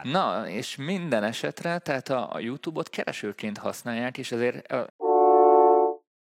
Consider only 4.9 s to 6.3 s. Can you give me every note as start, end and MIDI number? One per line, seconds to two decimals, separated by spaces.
5.02 5.88 62
5.02 5.88 65
5.02 5.88 66
5.02 5.88 69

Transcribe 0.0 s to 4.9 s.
Na, és minden esetre, tehát a, a YouTube-ot keresőként használják, és ezért